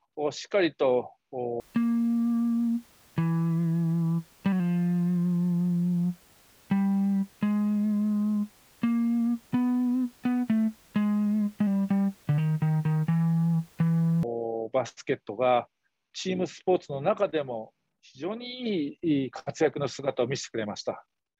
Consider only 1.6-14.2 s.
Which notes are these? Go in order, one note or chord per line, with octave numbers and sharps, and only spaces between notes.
A#3
E3
G3
F#3
F3
G3
G#3
A#3
B3
B3
A3
G#3
G#3
G3
G3
D3
D#3
D#3
D#3
E3
E3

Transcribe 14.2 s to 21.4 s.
バスケットがチームスポーツの中でも非常にいい活躍の姿を見せてくれました。